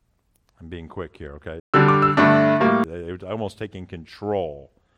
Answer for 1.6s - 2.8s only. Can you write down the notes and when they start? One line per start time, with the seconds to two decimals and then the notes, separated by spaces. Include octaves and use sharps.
1.74 D3 G3 D4 E6
1.88 D6
2.02 E6
2.17 G2 D3 A3 D4
2.60 A2 G3 A#3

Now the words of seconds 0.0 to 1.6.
I'm being quick here, okay?